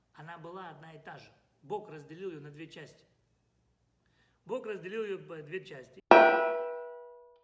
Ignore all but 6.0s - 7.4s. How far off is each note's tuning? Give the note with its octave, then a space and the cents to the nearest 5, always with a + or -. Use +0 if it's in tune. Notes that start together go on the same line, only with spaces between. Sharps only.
B4 -30 E5 +0 G5 +0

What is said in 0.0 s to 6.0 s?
Она была одна и та же. Бог разделил ее на две части. Бог разделил ее на две части.